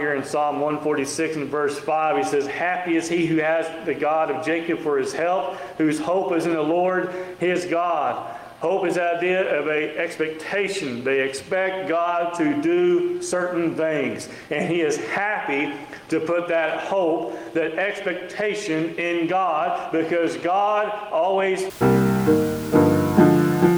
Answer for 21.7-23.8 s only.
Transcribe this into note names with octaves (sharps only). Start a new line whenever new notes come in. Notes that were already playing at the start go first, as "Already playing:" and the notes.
C2 C3 G3 A#3
G#2 D#3 A#3
G2 D3 F3 A#3 D#4
D3 F3 G#3
F3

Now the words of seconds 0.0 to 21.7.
here in Psalm 146 and verse 5, he says, Happy is he who has the God of Jacob for his help, whose hope is in the Lord his God. Hope is the idea of a expectation. They expect God to do certain things. And he is happy to put that hope, that expectation in God, because God always